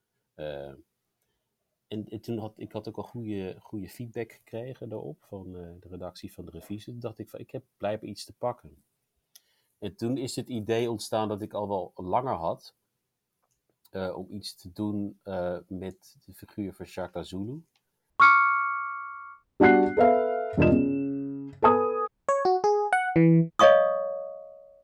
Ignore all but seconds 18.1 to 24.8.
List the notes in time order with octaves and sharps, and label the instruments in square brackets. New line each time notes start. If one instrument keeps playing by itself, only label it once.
[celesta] C#6 D6 F6 C#7
[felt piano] G3 D4 F#4 F#5 F#6 C7
A4 B4 E5 F5
E1 G2 F4 D#5 E7
C#3
A4 B4 G#5 D#6
[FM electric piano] C#5
F#4
G#4
F#5
E3
[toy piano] C#5 D#5 F5 C#6 D#6